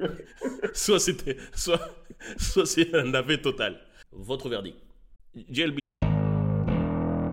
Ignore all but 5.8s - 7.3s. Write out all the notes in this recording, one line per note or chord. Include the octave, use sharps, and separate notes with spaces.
G#1
E1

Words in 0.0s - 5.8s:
soit c'était, soit, soit c'est un navet total. Votre verdict. JLB,